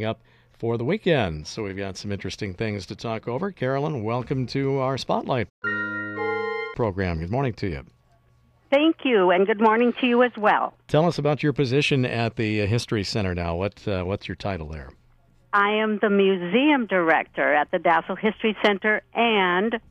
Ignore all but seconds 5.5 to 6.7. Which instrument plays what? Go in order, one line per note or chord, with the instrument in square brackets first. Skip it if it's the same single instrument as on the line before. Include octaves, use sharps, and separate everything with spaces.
[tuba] G#2 [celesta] G#4 [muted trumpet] B4 [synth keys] F6 A#6
[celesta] A4 A#4 G#5 [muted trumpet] C6